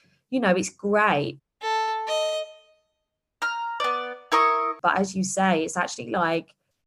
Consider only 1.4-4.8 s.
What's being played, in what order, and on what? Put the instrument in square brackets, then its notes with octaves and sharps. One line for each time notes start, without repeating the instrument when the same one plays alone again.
[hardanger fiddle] A4
D#5
[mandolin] A#5 F6
B3 D5
E4 A#4 C#6 D#6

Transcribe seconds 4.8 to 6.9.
But as you say, it's actually like